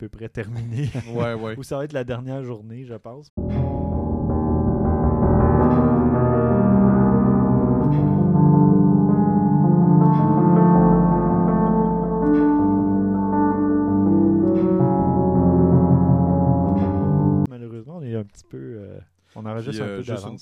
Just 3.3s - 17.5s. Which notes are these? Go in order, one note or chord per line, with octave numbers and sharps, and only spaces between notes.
E1
C#3
E1
D#2
E1
D#2
E1
E1
D#2
D#2
E1
D#2
B2
A#3
B2
B2
A#3
G3
C2
C2
A#3
C2
B2
B2
D3
G2
F3
D3
G2
D3
G#3
G#3
G2
D3
F3
D3
A3
G#2
F3
A3
G#1
A3
F3
G#1
A3
A3
A3
A3
D4
A3
G2
G2
A3
A3
D4
D4
A3
G2
E3
E3
F#3
F#3
C#3
F1
F#3
F2
F#3
C#3
C#3
C#3
C#3
C#3
G2
G2
D3
G2